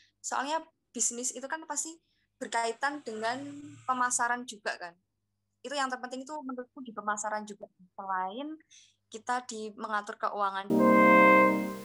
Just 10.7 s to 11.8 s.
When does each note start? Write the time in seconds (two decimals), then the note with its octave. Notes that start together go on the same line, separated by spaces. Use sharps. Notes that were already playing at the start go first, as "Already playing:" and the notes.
Already playing: C3 G3 A#3 D#4
10.80 C5